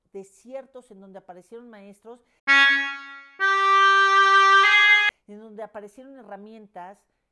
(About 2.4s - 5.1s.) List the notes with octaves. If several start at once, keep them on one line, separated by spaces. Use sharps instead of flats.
C#4
G4
G#4